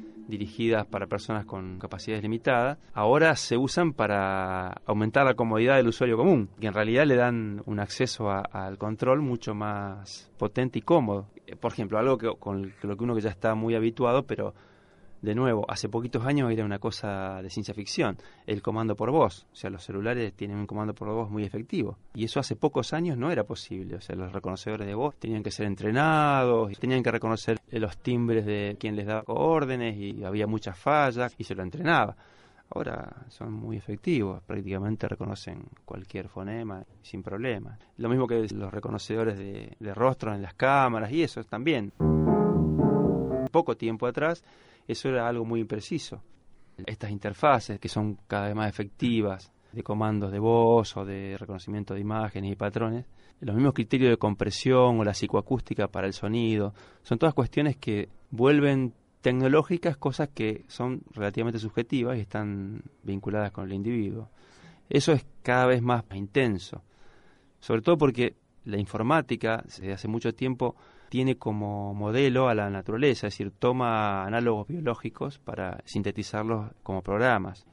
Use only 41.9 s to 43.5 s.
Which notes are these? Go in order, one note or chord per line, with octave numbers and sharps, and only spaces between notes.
D#2
D3 F3 G#3
D#2
D3 F3 G#3
C2
C3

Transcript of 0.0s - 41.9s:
dirigidas para personas con capacidades limitadas, ahora se usan para aumentar la comodidad del usuario común, que en realidad le dan un acceso al control mucho más potente y cómodo. Por ejemplo, algo que, con lo que uno que ya está muy habituado, pero de nuevo, hace poquitos años era una cosa de ciencia ficción, el comando por voz. O sea, los celulares tienen un comando por voz muy efectivo. Y eso hace pocos años no era posible. O sea, los reconocedores de voz tenían que ser entrenados, tenían que reconocer los timbres de quien les daba órdenes y había muchas fallas y se lo entrenaba. Ahora son muy efectivos, prácticamente reconocen cualquier fonema sin problema. Lo mismo que los reconocedores de, de rostros en las cámaras y eso también.